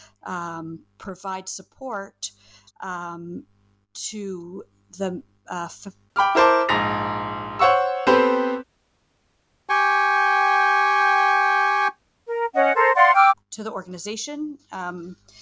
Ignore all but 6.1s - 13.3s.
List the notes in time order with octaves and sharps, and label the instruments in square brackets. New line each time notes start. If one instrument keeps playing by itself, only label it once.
[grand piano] G5 B5 D6 F6
E4 A#4 C5 A5 D6
A#1 G#2 A#6 F7
C5 C#5 F#5 C#6 E6
B3 C4 G4 A4 B4 C5
[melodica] G4 G5 G#5 C#6
[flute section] A#4
C#4 D#5 F#5
A4 A#4 C5
D5 F5 F#5 C6
G5 D6 E6 F6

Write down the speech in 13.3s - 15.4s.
to the organization um,